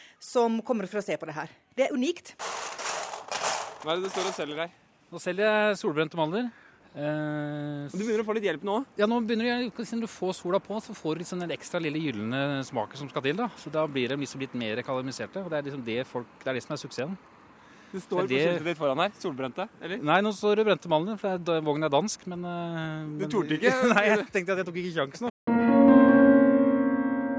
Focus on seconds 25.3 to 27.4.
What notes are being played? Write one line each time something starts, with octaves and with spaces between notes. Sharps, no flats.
A#3
C#4
C4
C#4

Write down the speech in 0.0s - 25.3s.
som kommer for å se på det her. Det er unikt. Hva er det du står og selger her? Nå selger jeg solbrente mandler. Eh, du begynner å få litt hjelp nå? Ja, nå begynner du, siden du får sola på, så får du liksom den ekstra lille gylne smaken som skal til. da. Så Da blir de liksom litt mer kalamiserte. og Det er liksom det, folk, det, er det som er suksessen. Du står det, på skiltet ditt foran her. Solbrente? eller? Nei, nå står det brente mandler, for vognen er dansk. Men, eh, du torde ikke? Nei, jeg tenkte at jeg tok ikke sjansen.